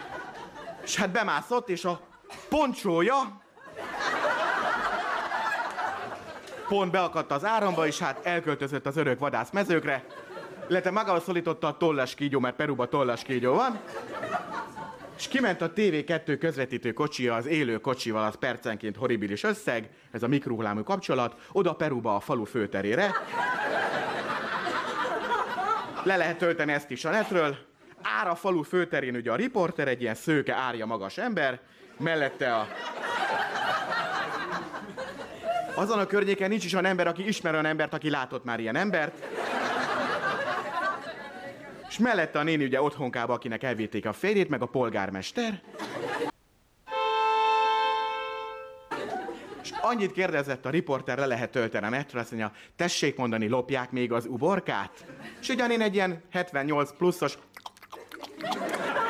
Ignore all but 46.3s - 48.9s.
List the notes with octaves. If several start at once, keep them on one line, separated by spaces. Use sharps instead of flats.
A4 C5